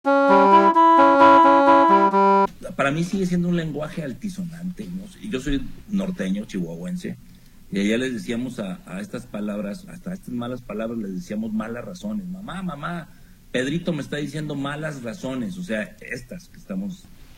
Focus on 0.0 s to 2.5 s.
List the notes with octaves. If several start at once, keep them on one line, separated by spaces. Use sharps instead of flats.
C#4
G3
E4
E4
C#4
E4
C#4
E4
G3
G3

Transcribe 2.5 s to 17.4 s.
para mí sigue siendo un lenguaje altisonante, ¿no? Y yo soy norteño, chihuahuense, y allá les decíamos a, a estas palabras, hasta estas malas palabras les decíamos malas razones, mamá, mamá, Pedrito me está diciendo malas razones, o sea, estas que estamos